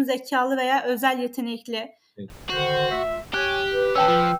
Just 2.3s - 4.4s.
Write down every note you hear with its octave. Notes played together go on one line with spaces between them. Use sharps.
D3 D#3 F#4 C5
A3 F4 E5
G4 C#5 G#5 F#6
B4
C#4 A4 G5 E6
F3